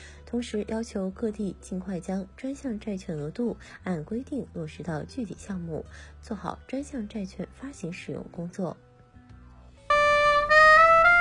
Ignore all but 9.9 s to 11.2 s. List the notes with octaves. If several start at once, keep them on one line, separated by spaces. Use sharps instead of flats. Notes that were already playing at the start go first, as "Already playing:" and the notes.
Already playing: D5
D#5
E5
F5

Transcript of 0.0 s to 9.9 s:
同时要求各地尽快将专项债券额度按规定落实到具体项目，做好专项债券发行使用工作。